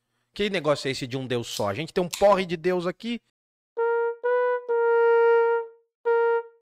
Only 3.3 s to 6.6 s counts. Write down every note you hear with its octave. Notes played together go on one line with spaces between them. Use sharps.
A#4
B4
A#4
A#4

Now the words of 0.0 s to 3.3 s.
Que negócio é esse de um Deus só? A gente tem um porre de Deus aqui.